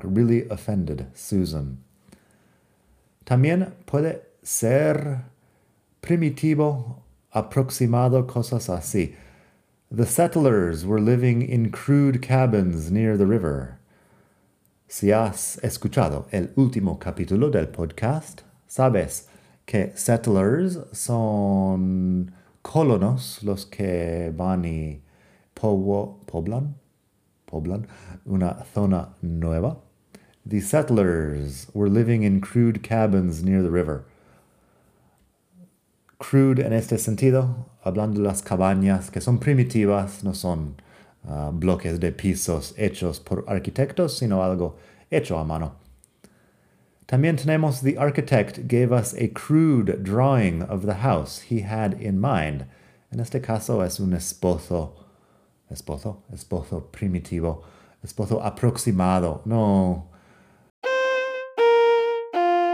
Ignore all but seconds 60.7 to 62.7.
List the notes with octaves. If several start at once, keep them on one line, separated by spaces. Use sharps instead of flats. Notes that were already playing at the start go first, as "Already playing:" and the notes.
C5
A#4
F4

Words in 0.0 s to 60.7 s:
really offended Susan. También puede ser primitivo, aproximado, cosas así. The settlers were living in crude cabins near the river. Si has escuchado el último capítulo del podcast, sabes que settlers son colonos los que van y poblan, una zona nueva. The settlers were living in crude cabins near the river. Crude en este sentido, hablando de las cabañas que son primitivas, no son bloques de pisos hechos por arquitectos, sino algo hecho a mano. También tenemos the architect gave us a crude drawing of the house he had in mind. En este caso es un esposo, esposo, esposo primitivo, esposo aproximado, no